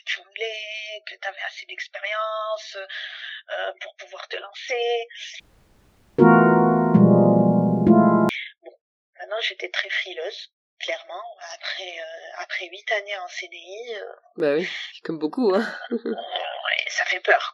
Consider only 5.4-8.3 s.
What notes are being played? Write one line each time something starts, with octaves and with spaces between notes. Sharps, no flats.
E3 A3 B3 F4 F#4 A#4
B2 F3 G3 G#3
G#3 A3 E4 F4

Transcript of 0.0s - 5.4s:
tu voulais, que tu avais assez d'expérience euh, pour pouvoir te lancer.